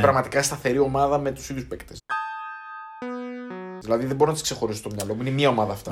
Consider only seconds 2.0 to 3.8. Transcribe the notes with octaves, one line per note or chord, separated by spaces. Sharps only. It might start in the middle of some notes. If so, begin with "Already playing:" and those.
A5 D#6 G6 G#6
B3
F#3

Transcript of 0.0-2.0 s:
πραγματικά σταθερή ομάδα με τους ίδιους παίκτες.